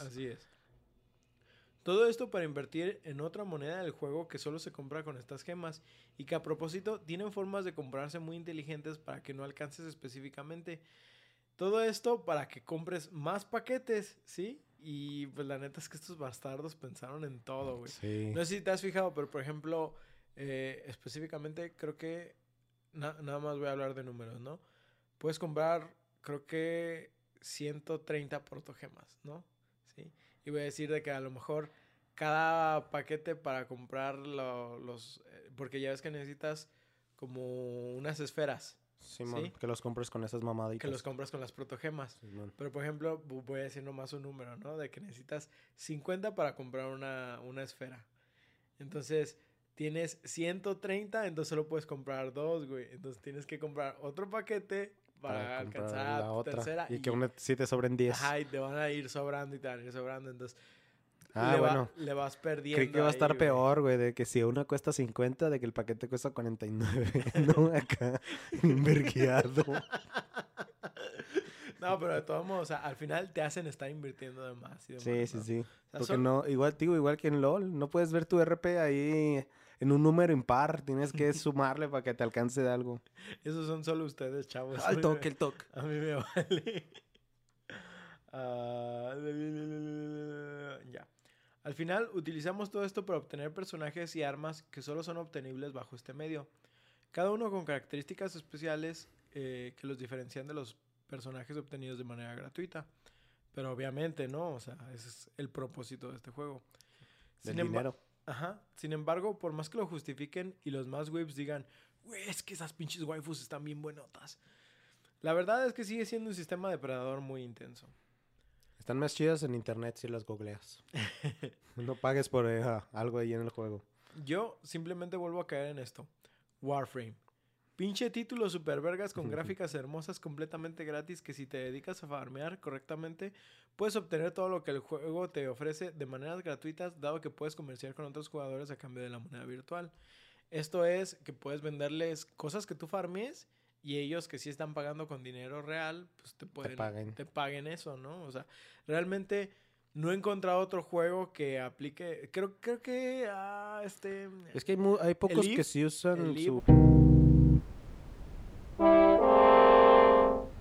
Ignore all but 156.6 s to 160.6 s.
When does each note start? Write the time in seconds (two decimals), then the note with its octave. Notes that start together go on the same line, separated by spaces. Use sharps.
156.68 C2 B2 D#3
158.79 G3 E4
159.18 G3 A3 A#3 C4 G#4 A#4